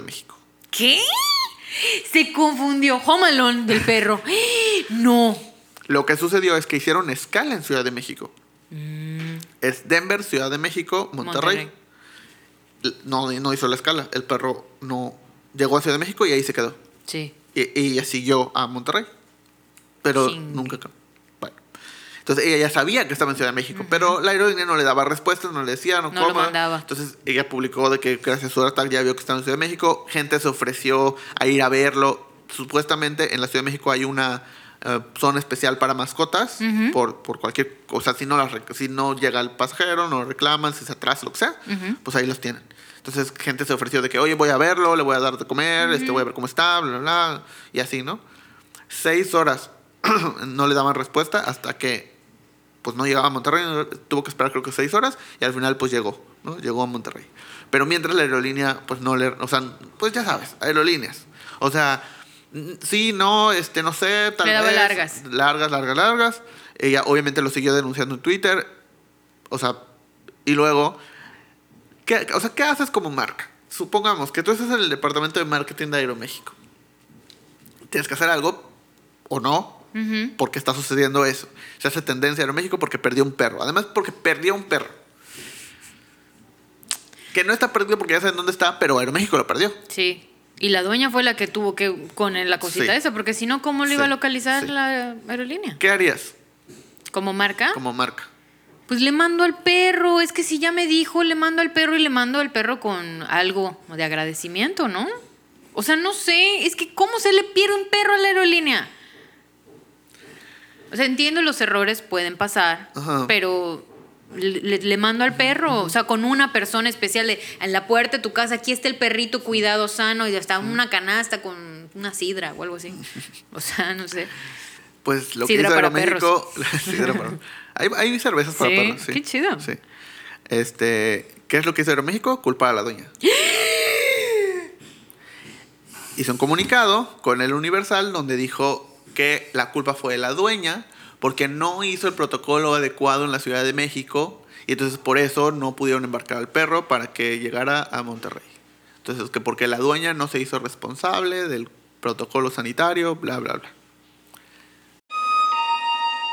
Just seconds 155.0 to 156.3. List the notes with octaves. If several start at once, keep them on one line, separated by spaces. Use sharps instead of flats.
D#6
A#5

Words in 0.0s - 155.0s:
de México. ¿Qué? Se confundió. Home Alone del perro. No. Lo que sucedió es que hicieron escala en Ciudad de México. Mm. Es Denver, Ciudad de México, Monterrey. L- No, no hizo la escala. El perro no llegó a Ciudad de México y ahí se quedó. Sí. Y, y ella siguió a Monterrey. Pero nunca. Bueno. Entonces ella ya sabía que estaba en Ciudad de México, pero la aerolínea no le daba respuestas, no le decía, no, No lo coma. mandaba. Entonces ella publicó de que gracias a su tal ya vio que estaba en Ciudad de México. Gente se ofreció a ir a verlo. Supuestamente en la Ciudad de México hay una eh, zona especial para mascotas por, por cualquier cosa. Si no, las si no llega el pasajero, no reclaman, si se atrasa, lo que sea, pues ahí los tienen. Entonces gente se ofreció de que, oye, voy a verlo, le voy a dar de comer, este, voy a ver cómo está, bla, bla, bla, y así, ¿no? Seis horas no le daban respuesta hasta que pues no llegaba a Monterrey, tuvo que esperar creo que seis horas y al final pues llegó, ¿no? Llegó a Monterrey. Pero mientras la aerolínea pues no le, o sea, pues ya sabes, aerolíneas. O sea, sí, no, este, no sé, tal vez. largas. Largas, largas, largas. Ella obviamente lo siguió denunciando en Twitter. O sea, y luego, ¿qué, o sea, ¿qué haces como marca? Supongamos que tú estás en el departamento de marketing de Aeroméxico. Tienes que hacer algo o no, porque está sucediendo eso. Se hace tendencia en Aeroméxico porque perdió un perro. Además, porque perdió un perro. Que no está perdido porque ya saben dónde está, pero Aeroméxico lo perdió. Sí. Y la dueña fue la que tuvo que con la cosita Sí. esa, porque si no, ¿cómo lo iba a localizar sí. la aerolínea? ¿Qué harías ¿Como marca? como marca? Pues le mando al perro. Es que si ya me dijo, le mando al perro y le mando al perro con algo de agradecimiento, ¿no? O sea, no sé. Es que ¿cómo se le pierde un perro a la aerolínea? O sea, entiendo los errores pueden pasar, Ajá. pero le, mando al perro, o sea, con una persona especial de, en la puerta de tu casa, aquí está el perrito cuidado, sano, y hasta una canasta con una sidra o algo así. O sea, no sé. Pues lo Sidra que hizo para Aeroméxico. Sidra para- hay, hay cervezas para Sí, perros, sí. qué chido. Sí. Este, ¿Qué es lo que hizo Aeroméxico? Culpar a la dueña. hizo un comunicado con el Universal donde dijo que la culpa fue de la dueña porque no hizo el protocolo adecuado en la Ciudad de México y entonces por eso no pudieron embarcar al perro para que llegara a Monterrey. Entonces que porque la dueña no se hizo responsable del protocolo sanitario, bla, bla, bla.